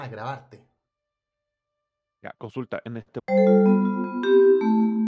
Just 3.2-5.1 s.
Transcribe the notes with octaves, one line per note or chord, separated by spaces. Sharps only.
G3 C5
A4
F4
B3
F4
B3
C4 G4
E4
A3
A3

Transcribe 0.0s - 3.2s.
a grabarte. Ya, consulta, ¿en este